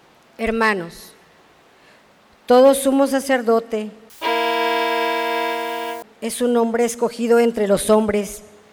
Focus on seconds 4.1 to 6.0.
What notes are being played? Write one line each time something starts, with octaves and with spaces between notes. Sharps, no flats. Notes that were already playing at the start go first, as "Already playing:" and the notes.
A#3 E4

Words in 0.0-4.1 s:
Hermanos, todo sumo sacerdote